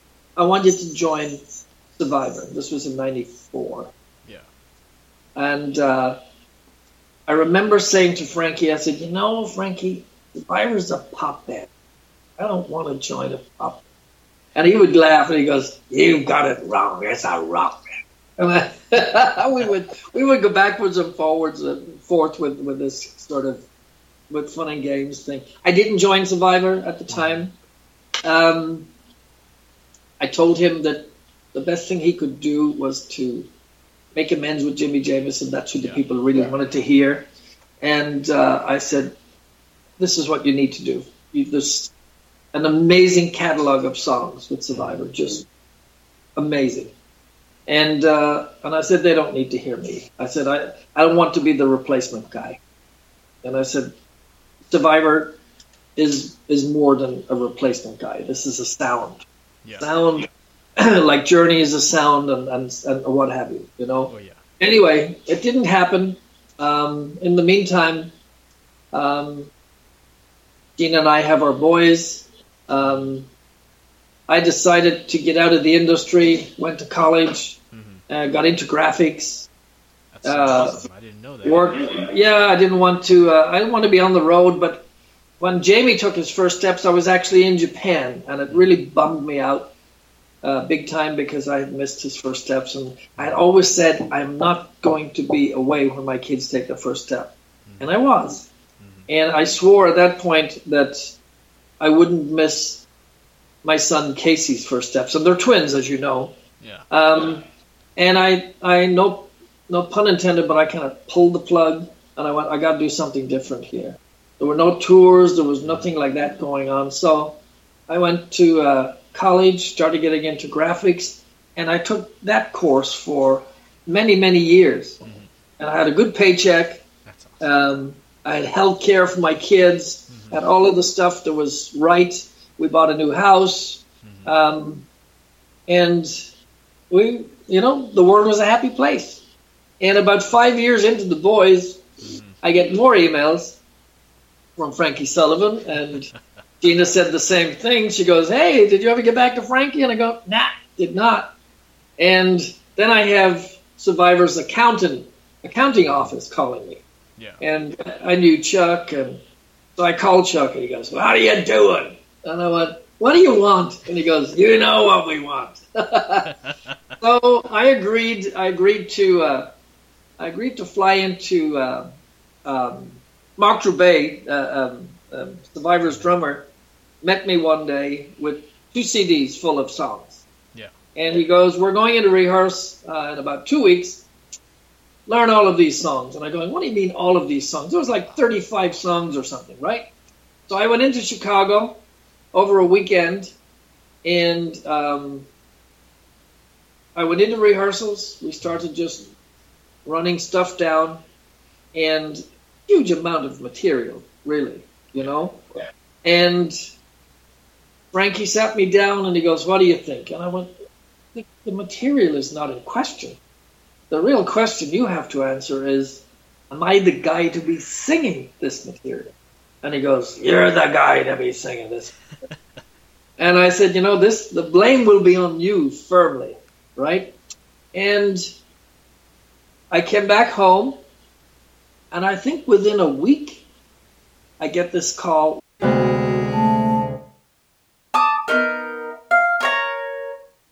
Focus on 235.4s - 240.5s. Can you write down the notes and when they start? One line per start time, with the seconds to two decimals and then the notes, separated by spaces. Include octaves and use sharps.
235.62 D2 C3 G#3 B3 F#4
236.33 A3 A5
237.94 A5 D6 D#6
238.28 B3 C#4 D#4 A#4
239.11 F5
239.40 A#4 C#5 A#5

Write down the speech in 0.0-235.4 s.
"I want you to join Survivor." This was in '94. Yeah. And uh, I remember saying to Frankie, I said, you know, Frankie, Survivor's a pop band. I don't want to join a pop. And he would laugh and he goes, "You've got it wrong. It's a rock band." And we would we would go backwards and forwards and forth with with this sort of with fun and games thing. I didn't join Survivor at the time. Um, I told him that the best thing he could do was to make amends with Jimi Jamison. That's who the Yeah. people really wanted to hear. And uh, I said, "This is what you need to do. You, there's an amazing catalog of songs with Survivor, just amazing." And uh, and I said, "They don't need to hear me." I said, "I I don't want to be the replacement guy." And I said, "Survivor is is more than a replacement guy. This is a sound." Yeah. sound like Journey is a sound and, and, and what have you, you know. Oh yeah. Anyway, it didn't happen. Um, in the meantime, um, Gina and I have our boys. Um, I decided to get out of the industry, went to college, uh, got into graphics, That's Uh, awesome. I didn't know that. Yeah, I didn't want to. Uh, I didn't want to be on the road. But when Jamie took his first steps, I was actually in Japan, and it really bummed me out uh, big time because I had missed his first steps, and I had always said I'm not going to be away when my kids take their first step, and I was. And I swore at that point that I wouldn't miss my son Casey's first steps, and they're twins, as you know. Yeah. Um, and I, I no, no pun intended, but I kind of pulled the plug, and I went, I got to do something different here. There were no tours, there was nothing like that going on. So I went to uh, college, started getting into graphics, and I took that course for many, many years. And I had a good paycheck. That's awesome. Um, I had health care for my kids, had all of the stuff that was right. We bought a new house. Um, and we, you know, the world was a happy place. And about five years into the boys, I get more emails from Frankie Sullivan, and Gina said the same thing. She goes, "Hey, did you ever get back to Frankie?" And I go, "Nah, did not." And then I have Survivor's accountant accounting office calling me, Yeah. and I knew Chuck, and so I called Chuck, and he goes, well, How are you doing?" And I went, "What do you want?" And he goes, "You know what we want." so I agreed. I agreed to uh, I agreed to fly into uh, um, Marc Droubay, uh, um, um, Survivor's drummer, met me one day with two CDs full of songs. Yeah. And he goes, "We're going into rehearse uh, in about two weeks. Learn all of these songs." And I go, "What do you mean all of these songs?" There was like 35 songs or something, right? So I went into Chicago over a weekend, and um, I went into rehearsals. We started just running stuff down, and huge amount of material, really, you know. And Frankie sat me down and he goes, "What do you think?" And I went, "The, the material is not in question. The real question you have to answer is, am I the guy to be singing this material?" And he goes, "You're the guy to be singing this." and I said, "You know, this the blame will be on you firmly, right?" And I came back home, and I think within a week, I get this call.